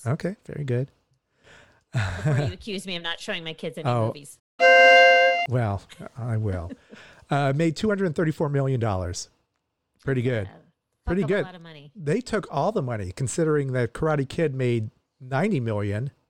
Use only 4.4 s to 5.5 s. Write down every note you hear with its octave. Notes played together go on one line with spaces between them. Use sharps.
C5 F5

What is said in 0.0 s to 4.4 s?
Okay, very good. Before you accuse me of not showing my kids any Oh movies.